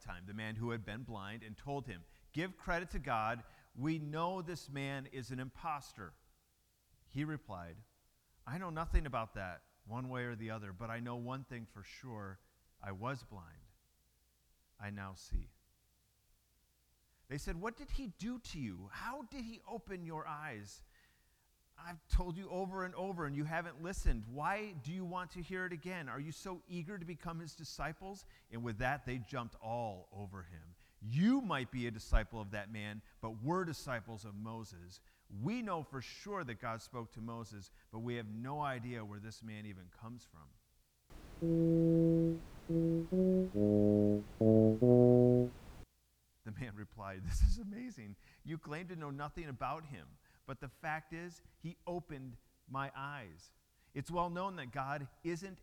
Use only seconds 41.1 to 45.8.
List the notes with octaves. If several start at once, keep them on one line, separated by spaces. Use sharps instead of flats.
E3
E3
F#3
G#2
A2
B2